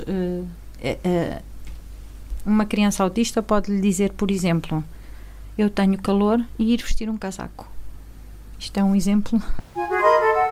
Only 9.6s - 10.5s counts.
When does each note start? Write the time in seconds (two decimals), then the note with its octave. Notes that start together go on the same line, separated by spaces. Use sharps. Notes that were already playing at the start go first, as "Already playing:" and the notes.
9.74 F4 G#5
9.88 F#4 G#4
10.02 A#4 D#5 B5 C6
10.17 A4
10.32 F#5 E6